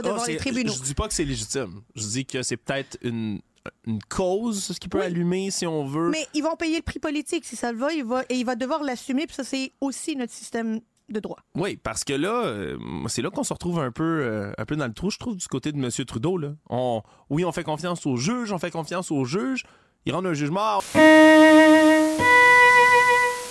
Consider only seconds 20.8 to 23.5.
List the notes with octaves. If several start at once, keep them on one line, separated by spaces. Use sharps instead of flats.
D#4
B4